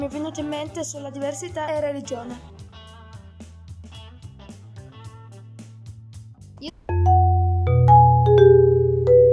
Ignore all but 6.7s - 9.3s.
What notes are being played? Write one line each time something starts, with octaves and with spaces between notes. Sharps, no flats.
F2
F#5
B2
G#5
G#4
G4
B4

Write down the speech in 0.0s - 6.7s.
mi è venuta in mente sulla diversità è religione. Io